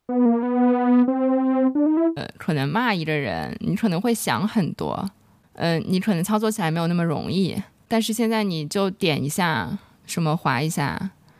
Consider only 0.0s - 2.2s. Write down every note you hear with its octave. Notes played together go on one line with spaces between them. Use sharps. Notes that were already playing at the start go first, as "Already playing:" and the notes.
B3
A#3
B3
C4
D4
D#4
E4